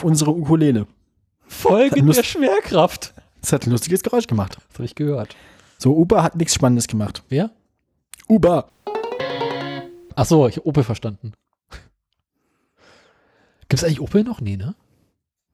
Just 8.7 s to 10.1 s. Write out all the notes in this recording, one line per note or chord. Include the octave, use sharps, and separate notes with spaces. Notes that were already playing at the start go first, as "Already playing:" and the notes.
G#4
A4
A#4
B4
C#3 C5
B4
A#4
B4
F4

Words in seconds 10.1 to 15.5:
Ach so, ich hab Opel verstanden. Gibt es eigentlich Opel noch? Nee, ne?